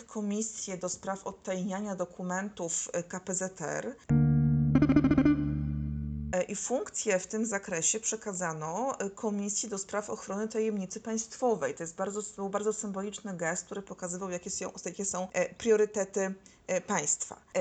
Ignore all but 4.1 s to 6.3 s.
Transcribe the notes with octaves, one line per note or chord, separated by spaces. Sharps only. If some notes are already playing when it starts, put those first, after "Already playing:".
Already playing: D2 D3 A#3
C4
D4
C4
D4
C4
D4
C4
D4